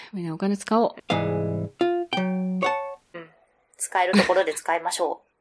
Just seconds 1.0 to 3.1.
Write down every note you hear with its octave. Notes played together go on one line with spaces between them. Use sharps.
C2 G#2 E3 G#3 G#4 F5
F4
F#3 G5
C#5 F#5 A5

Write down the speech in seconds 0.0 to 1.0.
みんなお金使おう。